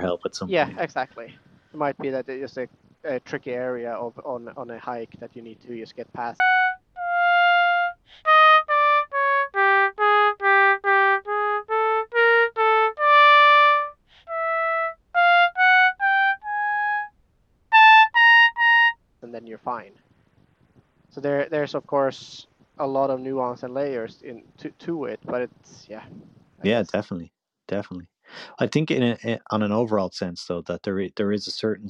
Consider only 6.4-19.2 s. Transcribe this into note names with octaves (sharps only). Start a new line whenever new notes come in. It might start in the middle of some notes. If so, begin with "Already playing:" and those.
Already playing: F#5
F5
D#5
D5
C#5
G4
G#4
G4
G4
G#4
A4
A#4
A4
D5
E5
F5
F#5
G5
G#5
A5
A#5
A#5